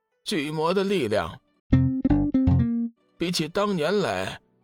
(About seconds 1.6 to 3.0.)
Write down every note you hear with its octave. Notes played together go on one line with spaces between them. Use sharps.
F2 C3 C4
C4
G1 D4
C4
F2 C3
A#3